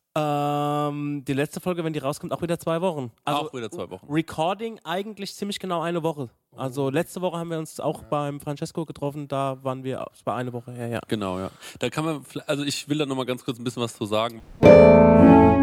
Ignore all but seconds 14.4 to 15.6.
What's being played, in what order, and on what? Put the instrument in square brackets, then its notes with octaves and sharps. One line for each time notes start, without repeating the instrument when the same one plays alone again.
[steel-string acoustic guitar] E2 D5 [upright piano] C#3 G#3 C5 [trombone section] A3
[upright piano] F2 A2 F#4 [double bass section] C#4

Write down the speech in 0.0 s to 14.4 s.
Ähm, die letzte Folge, wenn die rauskommt, auch wieder zwei Wochen. Auch wieder zwei Wochen. Recording eigentlich ziemlich genau eine Woche. Also letzte Woche haben wir uns auch beim Francesco getroffen, da waren wir, war eine Woche her, ja. Genau, ja. Da kann man, also ich will da nochmal ganz kurz ein bisschen was zu sagen,